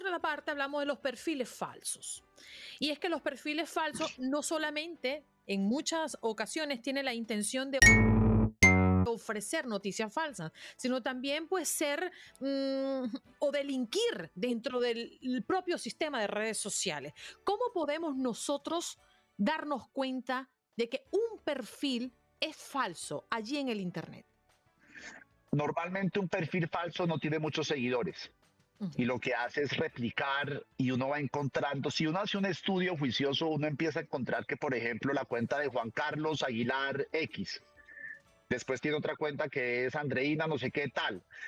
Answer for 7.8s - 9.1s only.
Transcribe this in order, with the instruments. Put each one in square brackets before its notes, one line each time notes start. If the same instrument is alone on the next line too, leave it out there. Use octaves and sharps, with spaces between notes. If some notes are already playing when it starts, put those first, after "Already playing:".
[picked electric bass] G1 A2 [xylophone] A#6 C#7
[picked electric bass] F#2 [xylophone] C7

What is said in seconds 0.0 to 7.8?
otra parte hablamos de los perfiles falsos. Y es que los perfiles falsos no solamente en muchas ocasiones tienen la intención de